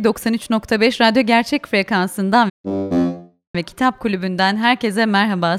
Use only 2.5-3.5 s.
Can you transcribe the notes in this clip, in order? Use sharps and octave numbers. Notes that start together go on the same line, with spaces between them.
G2
F2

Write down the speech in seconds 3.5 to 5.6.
ve Kitap Kulübü'nden herkese merhaba